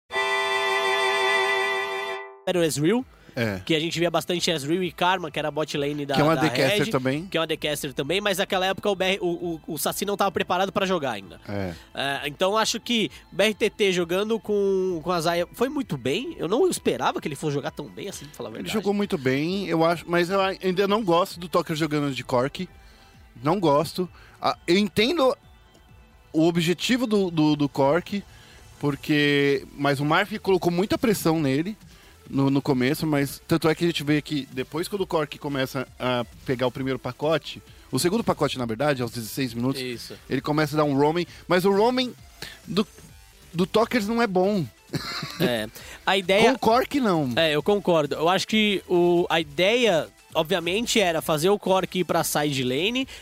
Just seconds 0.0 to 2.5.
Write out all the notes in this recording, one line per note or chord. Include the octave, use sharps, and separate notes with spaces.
G4 B4 E5 A5 C6 D6